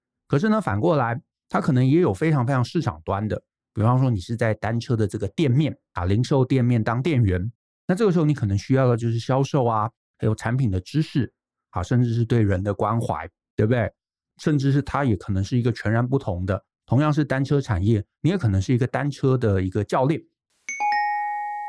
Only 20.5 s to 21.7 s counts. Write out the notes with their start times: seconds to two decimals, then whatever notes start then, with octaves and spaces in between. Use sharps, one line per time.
20.69 C#7
20.80 G#5
20.92 A#6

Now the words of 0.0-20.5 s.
可是呢，反过来，它可能也有非常非常市场端的，比方说你是在单车的这个店面啊，零售店面当店员，那这个时候你可能需要的就是销售啊，还有产品的知识啊，甚至是对人的关怀，对不对？甚至是它也可能是一个全然不同的，同样是单车产业，你也可能是一个单车的一个教练，